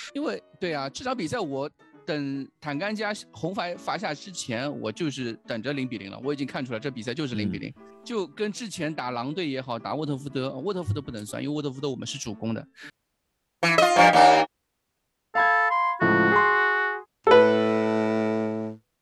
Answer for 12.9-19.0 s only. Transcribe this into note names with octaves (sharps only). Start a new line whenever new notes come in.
E3
F4 D#5
G2 F3
D#2 A#3 D4
A4 F5 B5 G#6
C6
C#2 A2 F3 F#4
G#4 C6
A2 A4 B4